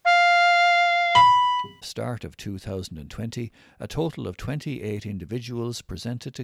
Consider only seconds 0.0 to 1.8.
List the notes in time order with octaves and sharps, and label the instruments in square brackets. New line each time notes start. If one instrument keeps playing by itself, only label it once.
[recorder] F5
[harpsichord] B5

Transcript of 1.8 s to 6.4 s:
start of 2020, a total of 28 individuals presented to